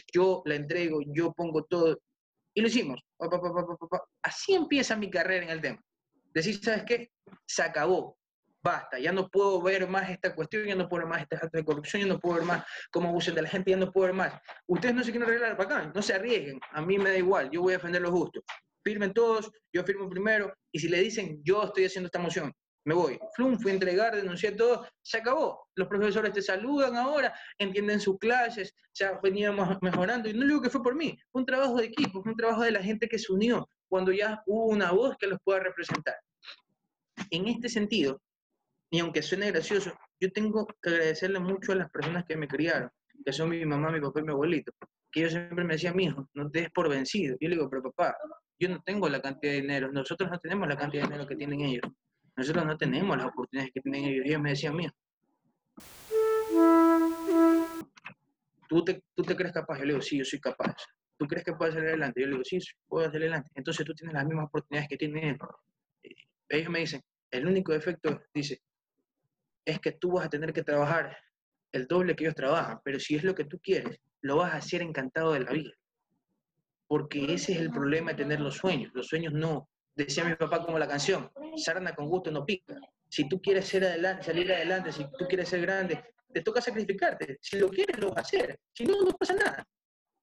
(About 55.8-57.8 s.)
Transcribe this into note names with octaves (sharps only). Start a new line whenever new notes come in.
A4
E4
G4
E4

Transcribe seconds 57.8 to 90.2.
¿tú te, ¿tú te crees capaz? Yo le digo, sí, yo soy capaz. ¿Tú crees que puedes salir adelante? Yo le digo, sí, puedo salir adelante. Entonces tú tienes las mismas oportunidades que tienen ellos. Ellos me dicen, el único defecto, dice, es que tú vas a tener que trabajar el doble que ellos trabajan, pero si es lo que tú quieres, lo vas a hacer encantado de la vida. Porque ese es el problema de tener los sueños. Los sueños no, decía mi papá como la canción, sarna con gusto no pica. Si tú quieres ser adelante, salir adelante, si tú quieres ser grande, te toca sacrificarte. Si lo quieres, lo vas a hacer. Si no, no pasa nada.